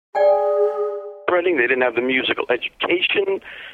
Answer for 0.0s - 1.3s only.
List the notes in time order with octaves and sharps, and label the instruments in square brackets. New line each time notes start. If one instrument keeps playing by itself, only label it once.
[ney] G#4 [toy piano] D5 G5 G#5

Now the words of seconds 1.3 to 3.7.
Redding. They didn't have the musical education